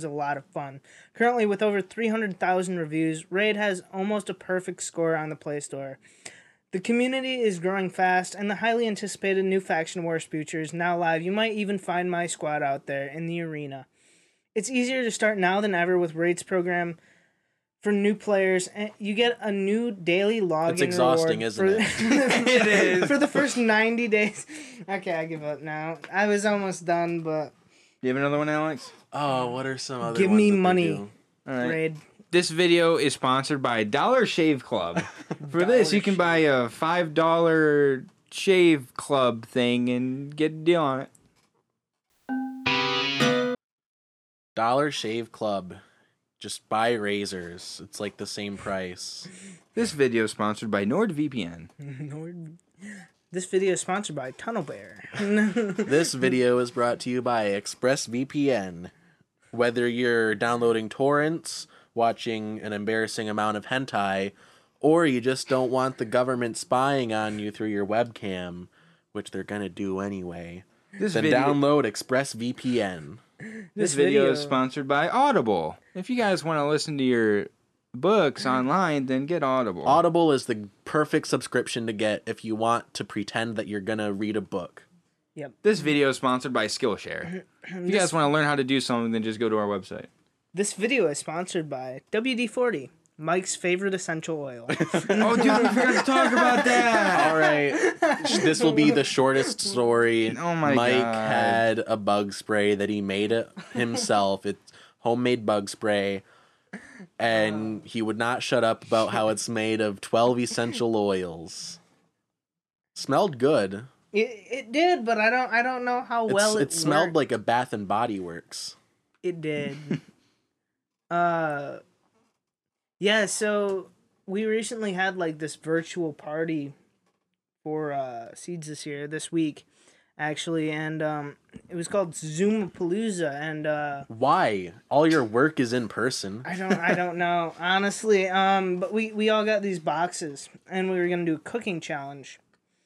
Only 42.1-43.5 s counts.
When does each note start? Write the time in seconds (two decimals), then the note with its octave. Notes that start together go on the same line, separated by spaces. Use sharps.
42.29 C4
42.67 C#3 C4 G4 B4
43.20 B3 D#5 F5 D6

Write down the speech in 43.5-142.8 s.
Dollar Shave Club. Just buy razors. It's like the same price. This video is sponsored by NordVPN. Nord. This video is sponsored by Tunnel Bear. This video is brought to you by ExpressVPN. Whether you're downloading torrents, watching an embarrassing amount of hentai, or you just don't want the government spying on you through your webcam, which they're gonna do anyway, This then video, download ExpressVPN. This this video video- is sponsored by Audible. If you guys want to listen to your books mm-hmm. online, then get Audible. Audible is the perfect subscription to get if you want to pretend that you're gonna read a book. yep. This video is sponsored by Skillshare. If you guys want to learn how to do something, then just go to our website. This video is sponsored by WD 40, Mike's favorite essential oil. oh, dude, we forgot to talk about that. All right, this will be the shortest story. Oh my Mike God. had a bug spray that he made it himself. it's homemade bug spray, and he would not shut up about how it's made of twelve essential oils. Smelled good. it, it did, but I don't I don't know how It's- well it, it, smelled worked. like a Bath and Body Works. It did. uh Yeah, so we recently had like this virtual party for uh Seeds this year, this week actually, and um it was called Zoomapalooza and uh Why? All your work is in person. I don't I don't know, honestly. Um but we we all got these boxes and we were going to do a cooking challenge.